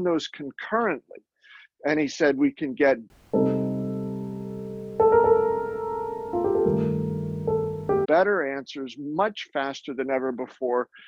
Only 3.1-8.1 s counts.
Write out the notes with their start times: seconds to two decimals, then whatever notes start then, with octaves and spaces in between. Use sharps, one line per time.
3.33 C3 G3 C4 D#4 A4
5.00 A4
5.12 A#4
5.24 A4
6.33 F4
6.44 G4
6.55 A4
6.65 G2 D#3 A3 A#4
7.47 A4
7.89 G4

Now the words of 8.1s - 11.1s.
better answers much faster than ever before